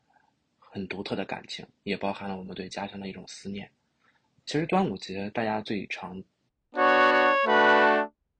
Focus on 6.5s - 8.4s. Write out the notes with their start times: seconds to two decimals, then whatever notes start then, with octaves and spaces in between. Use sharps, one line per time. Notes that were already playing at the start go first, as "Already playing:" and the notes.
6.75 B3 D4 F#4 C#5
7.11 C#5
7.45 A3 D4 F#4 B4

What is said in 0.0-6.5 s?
很独特的感情，也包含了我们对家乡的一种思念。其实端午节大家最常